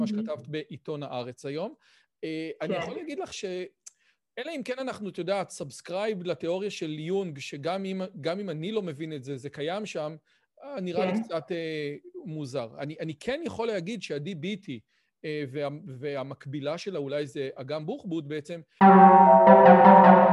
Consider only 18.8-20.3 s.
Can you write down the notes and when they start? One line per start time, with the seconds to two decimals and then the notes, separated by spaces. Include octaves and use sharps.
18.81 G3
18.88 F#3 G5
19.08 A#5
19.26 E5
19.47 G3 C5
19.65 F#3 G5
19.84 G3 A#5
20.04 F#3 E5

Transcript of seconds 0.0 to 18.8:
מה שכתבת בעיתון הארץ היום. אה, אני כן. יכול להגיד לך ש... אלא אם כן אנחנו, את יודעת, subscribe לתיאוריה של יונג, שגם אם, אם אני לא מבין את זה, זה קיים שם, אה, נראה לי כן. קצת אה, מוזר. אני, אני כן יכול להגיד ביטי, אה, וה, והמקבילה שלה אולי זה אגם בוחבוט בעצם,